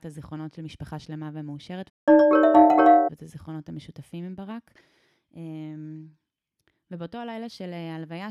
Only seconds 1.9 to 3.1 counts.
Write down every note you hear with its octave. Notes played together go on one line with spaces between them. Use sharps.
D#4 D5
D5
G4 A#4 C#5
E5
D#4 F5
F#5
G4 A#4 C#5
F5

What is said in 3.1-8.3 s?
ואת הזיכרונות המשותפים עם ברק. Um, ובאותו הלילה של ההלוויה